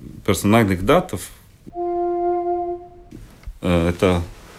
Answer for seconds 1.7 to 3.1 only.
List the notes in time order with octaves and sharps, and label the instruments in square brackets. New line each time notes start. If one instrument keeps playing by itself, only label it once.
[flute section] F4 F5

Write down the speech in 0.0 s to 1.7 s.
персональных датах,